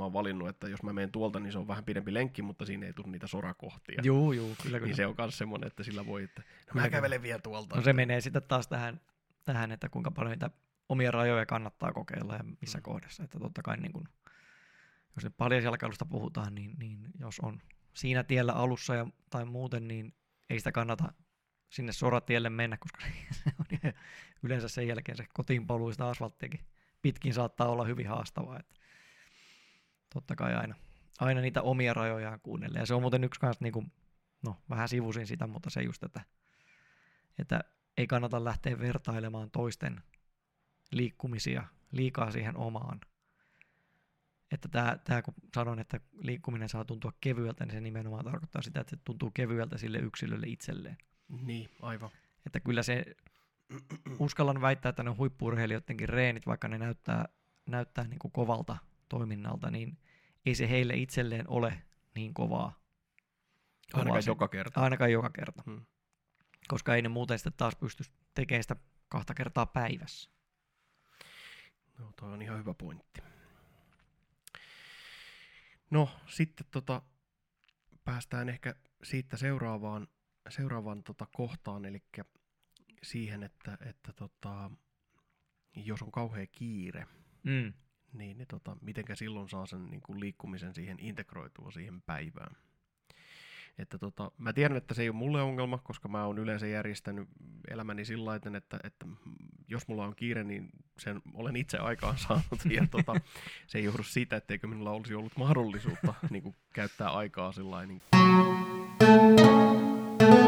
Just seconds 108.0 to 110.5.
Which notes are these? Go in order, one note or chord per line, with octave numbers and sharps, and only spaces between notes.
F#3
A3
D#4
C#4
A3
B3